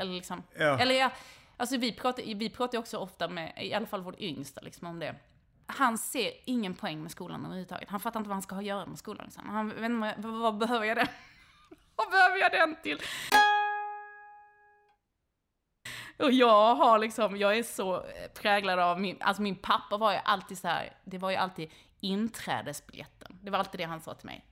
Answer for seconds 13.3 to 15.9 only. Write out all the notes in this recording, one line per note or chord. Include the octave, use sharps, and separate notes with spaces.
G#4 G#5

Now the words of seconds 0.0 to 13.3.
Eller, liksom, ja. eller ja, alltså vi pratar, vi pratar också ofta med, i alla fall vår yngsta, liksom, om det. Han ser ingen poäng med skolan överhuvudtaget. Han fattar inte vad han ska ha att göra med skolan. Liksom. Han vet inte, vad, vad behöver jag den? vad behöver jag den till?